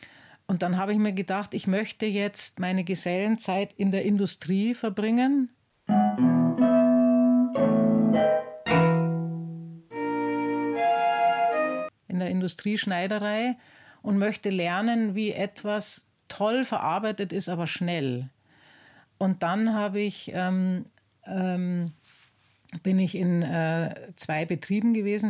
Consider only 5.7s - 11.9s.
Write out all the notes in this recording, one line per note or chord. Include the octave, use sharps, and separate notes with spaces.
G#3 F#5
E2 B2
B3 E5
E2 A2 D3 A3 C#5
A4 B4 C5 D#5 F#5 G5
E3 F#4 F5 A#5
A#2 D4 A#4
A#4 F5 G#5
C4 D#4 D#5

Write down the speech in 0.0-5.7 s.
Und dann habe ich mir gedacht, ich möchte jetzt meine Gesellenzeit in der Industrie verbringen,